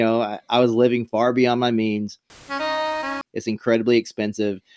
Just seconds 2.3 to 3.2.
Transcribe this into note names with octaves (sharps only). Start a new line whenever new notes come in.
C#4
D#4
C#4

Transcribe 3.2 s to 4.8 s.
It's incredibly expensive.